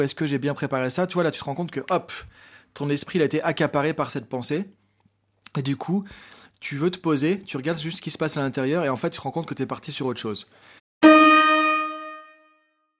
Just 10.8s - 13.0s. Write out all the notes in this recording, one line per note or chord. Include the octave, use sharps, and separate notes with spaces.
D#4 D#5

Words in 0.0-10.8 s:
est-ce que j'ai bien préparé ça? Tu vois, là, tu te rends compte que, hop, ton esprit a été accaparé par cette pensée. Et du coup, tu veux te poser, tu regardes juste ce qui se passe à l'intérieur et en fait, tu te rends compte que tu es parti sur autre chose.